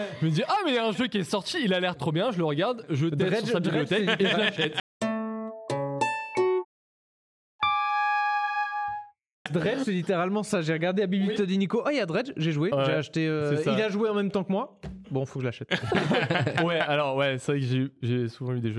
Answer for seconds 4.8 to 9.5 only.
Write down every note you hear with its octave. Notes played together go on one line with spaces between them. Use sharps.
A3
C#3
A5
F#4
G#5 D6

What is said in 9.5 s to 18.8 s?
Dredge, c'est littéralement ça. J'ai regardé la bibliothèque de Nico. Oh, il y a Dredge, j'ai joué. Ouais, j'ai acheté. euh, c'est ça. il a joué en même temps que moi. Bon, faut que je l'achète. ouais, alors, ouais, c'est vrai que j'ai- j'ai souvent eu des jeux.